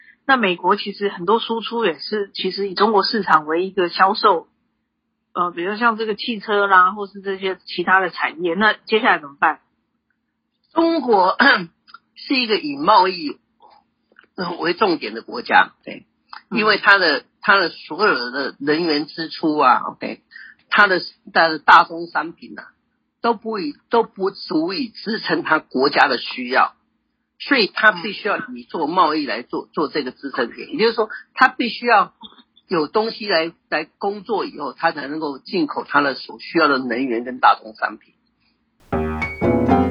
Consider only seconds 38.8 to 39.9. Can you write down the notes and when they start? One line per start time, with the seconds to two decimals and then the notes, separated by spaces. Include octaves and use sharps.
38.93 D#2
39.22 C#7
39.41 E1 A#2 C#4 E4 F4 B4
39.68 F2 G3 B3 F5 G5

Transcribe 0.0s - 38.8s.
那美国其实很多输出也是，其实以中国市场为一个销售，呃，比如像这个汽车啦，或是这些其他的产业。那接下来怎么办？中国是一个以贸易为重点的国家，对，因为它的它的所有的人员支出啊，OK，它的它的大宗商品啊，都不以都不足以支撑他国家的需要。所以他必须要以做贸易来做做这个支撑点，也就是说，他必须要有东西来来工作以后，他才能够进口他的所需要的能源跟大宗商品。